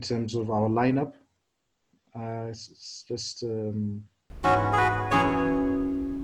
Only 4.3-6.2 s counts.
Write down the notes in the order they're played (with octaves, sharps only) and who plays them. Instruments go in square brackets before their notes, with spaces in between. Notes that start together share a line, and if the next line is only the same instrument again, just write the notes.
[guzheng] G#2 E3 B3 E4 [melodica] C#4 F#4
[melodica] G#4
F#4 B4
[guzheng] F#2 E3 C#4 E4 [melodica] G#4 C#5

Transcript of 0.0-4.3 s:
terms of our lineup. Uh, it's, it's just um,